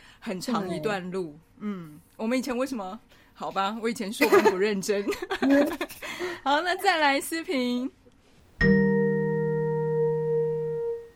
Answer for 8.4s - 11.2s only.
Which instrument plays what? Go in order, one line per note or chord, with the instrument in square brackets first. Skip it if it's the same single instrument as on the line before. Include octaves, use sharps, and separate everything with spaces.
[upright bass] D#3 G3 [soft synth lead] A#4 [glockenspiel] A#6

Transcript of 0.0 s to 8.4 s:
很长一段路。嗯，我们以前为什么？好吧，我以前说班不认真。好，那再来思平。